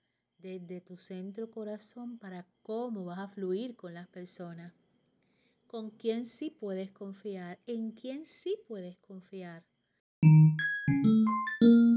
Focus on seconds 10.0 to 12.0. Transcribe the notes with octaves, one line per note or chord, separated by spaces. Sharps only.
D#3
G#6
C#3
A3
C6
A6
A#3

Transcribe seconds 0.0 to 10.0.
desde tu centro corazón para cómo vas a fluir con las personas, con quién sí puedes confiar, en quién sí puedes confiar